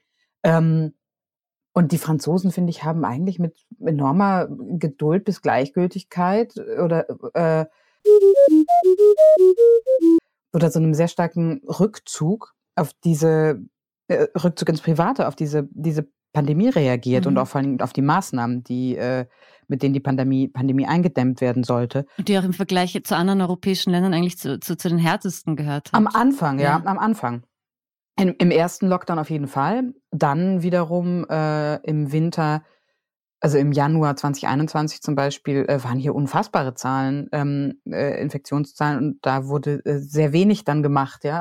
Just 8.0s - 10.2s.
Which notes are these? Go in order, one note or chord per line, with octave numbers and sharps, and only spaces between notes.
G#4
G4
C#5
D#4
F5
F#4
G#4
D#5
F#4
A#4
C5
E4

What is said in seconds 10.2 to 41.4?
oder so einem sehr starken Rückzug auf diese, äh, Rückzug ins Private, auf diese, diese Pandemie reagiert mhm. und auch vor allem auf die Maßnahmen, die, äh, mit denen die Pandemie, Pandemie eingedämmt werden sollte. Und die auch im Vergleich zu anderen europäischen Ländern eigentlich zu, zu, zu den härtesten gehört hat. Am Anfang, ja, ja am Anfang. Im, Im ersten Lockdown auf jeden Fall. Dann wiederum äh, im Winter also im Januar 2021 zum Beispiel äh, waren hier unfassbare Zahlen, ähm, äh, Infektionszahlen und da wurde äh, sehr wenig dann gemacht, ja.